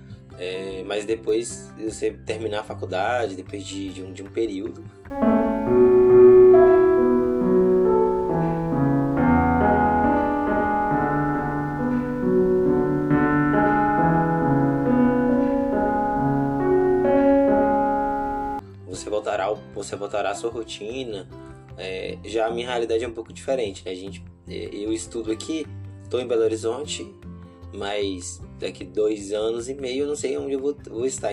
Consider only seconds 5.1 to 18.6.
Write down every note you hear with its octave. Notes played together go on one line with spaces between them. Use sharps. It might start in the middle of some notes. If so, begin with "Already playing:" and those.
Already playing: C#4
A3
B2
B2
E4
B3
F#3
A4
E3
C#3
E2
G#3
D4
G#3
D3
D3
B3
F#3
D3
D3
G#3
E3
C#3
B3
C#4
G#3
C#3
F#4
C#4
G#3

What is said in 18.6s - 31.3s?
você voltará você voltará à sua rotina. É, já a minha realidade é um pouco diferente, né? A gente, é, eu estudo aqui, estou em Belo Horizonte, mas daqui dois anos e meio eu não sei onde eu vou, vou estar.